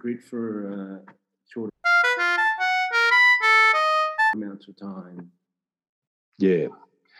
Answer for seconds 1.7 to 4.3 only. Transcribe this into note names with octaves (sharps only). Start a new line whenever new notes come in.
F5
B4
F4
A5
F#5
A#4
B5
A4
D#5
A5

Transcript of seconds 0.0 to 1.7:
grid for uh, short